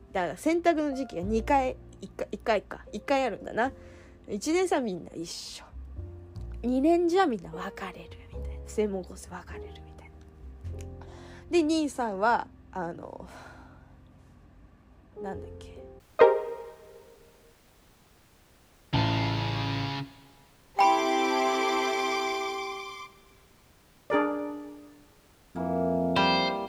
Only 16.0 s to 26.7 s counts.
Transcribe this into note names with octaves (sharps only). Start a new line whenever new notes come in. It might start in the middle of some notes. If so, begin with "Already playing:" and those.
G4 G#4 A#4 C5 D#5
A1 C#3 F4 A5
C4 E4 G4 A4 G5 B5 C6 D6
D4 G#4 A#4 D5
F2 E3 A#3
G3 C5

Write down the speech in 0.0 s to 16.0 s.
だから選択の時期が2回1回 ,1 回か。1回あるんだな。1年さみんな一緒。2年じゃみんな別れるみたいな。専門コース別れるみたいな。で兄さんはあのなんだっけ。